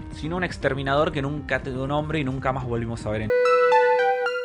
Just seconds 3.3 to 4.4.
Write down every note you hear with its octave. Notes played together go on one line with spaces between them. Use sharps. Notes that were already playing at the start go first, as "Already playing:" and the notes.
Already playing: B4
E6
A5
G5
F6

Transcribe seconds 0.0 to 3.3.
sino a un exterminador que nunca tuvo nombre y nunca más volvimos a ver en